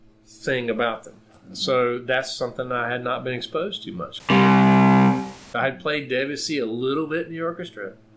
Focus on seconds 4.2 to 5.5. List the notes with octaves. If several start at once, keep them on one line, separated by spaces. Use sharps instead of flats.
C3 G3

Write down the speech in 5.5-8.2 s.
I had played Debussy a little bit in the orchestra,